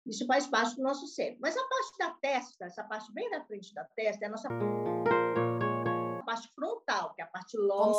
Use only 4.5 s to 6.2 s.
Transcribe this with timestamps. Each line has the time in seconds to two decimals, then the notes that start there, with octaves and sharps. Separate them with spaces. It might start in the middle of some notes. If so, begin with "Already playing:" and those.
Already playing: A#2 A#4
4.60 G#3
4.86 F3
5.06 A#4
5.11 A#2 C5
5.36 A#2 C#5
5.61 G#3 C#5
5.86 F3 C#5